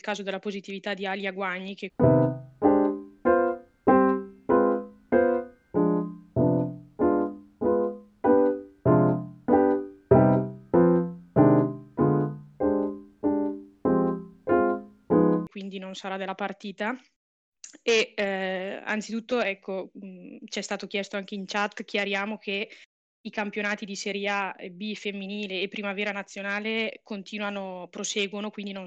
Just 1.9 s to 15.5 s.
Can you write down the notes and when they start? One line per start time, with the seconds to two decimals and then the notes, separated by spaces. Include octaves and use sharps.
1.99 C3 D#3 B3
2.62 G#3 D4 G4 C5
3.25 B3 F4 C5
3.87 G3 C4 G4 C5
4.49 G#3 C4 F4 B4
5.12 B3 F4 C5
5.74 F3 G#3 D4
6.36 C3 F3 B3 D4
6.99 G#3 B3 D4 F4
7.61 G#3 B3 F4 B4
8.24 B3 D4 G4 B4
8.85 C3 F3 G#3 D4 F4
9.48 B3 D4 G4
10.11 C3 G3 B3 D#4 G4
10.74 F3 C4 F4 B4
11.36 C3 D#3 G#3 D4 G4
11.97 D3 G#3 B3 F4 B4
12.60 G#3 D4 G4 C5
13.23 G#3 D4 G4
13.85 F3 G#3 C4 G4
14.47 G#3 C4 F4 G#4 C5
15.10 F3 G#3 B3 D#4